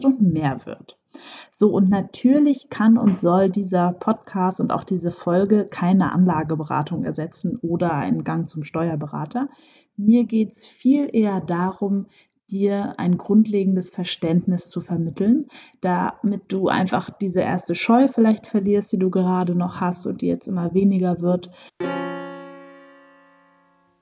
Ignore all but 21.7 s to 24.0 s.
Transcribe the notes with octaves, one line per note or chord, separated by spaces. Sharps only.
F3 C#4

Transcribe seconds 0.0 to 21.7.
und mehr wird. So, und natürlich kann und soll dieser Podcast und auch diese Folge keine Anlageberatung ersetzen oder einen Gang zum Steuerberater. Mir geht es viel eher darum, dir ein grundlegendes Verständnis zu vermitteln, damit du einfach diese erste Scheu vielleicht verlierst, die du gerade noch hast und die jetzt immer weniger wird